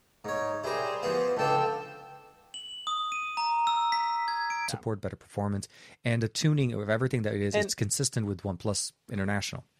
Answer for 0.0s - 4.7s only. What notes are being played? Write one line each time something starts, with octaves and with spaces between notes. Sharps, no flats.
G#2 D#4 C#5
G3 E4 G#4 A#4 C5
E3 F3 B3 F4
C#2 D4 F4 A4 G5 E6
F#7
D#6
D#7
A#5
E6
B6
G#6
D7